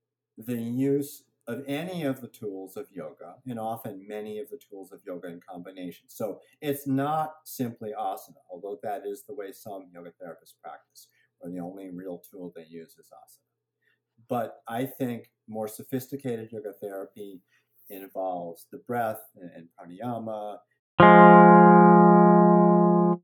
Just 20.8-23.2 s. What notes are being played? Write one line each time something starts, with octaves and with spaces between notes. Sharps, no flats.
F3 G#3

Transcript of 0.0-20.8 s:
the use of any of the tools of yoga, and often many of the tools of yoga in combination. So, it's not simply asana, although that is the way some yoga therapists practice or the only real tool they use is asana. But I think more sophisticated yoga therapy involves the breath and, and pranayama,